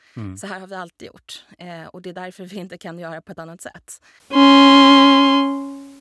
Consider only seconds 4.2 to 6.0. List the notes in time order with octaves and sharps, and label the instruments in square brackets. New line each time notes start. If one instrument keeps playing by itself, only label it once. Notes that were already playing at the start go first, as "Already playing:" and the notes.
[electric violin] C#4 C6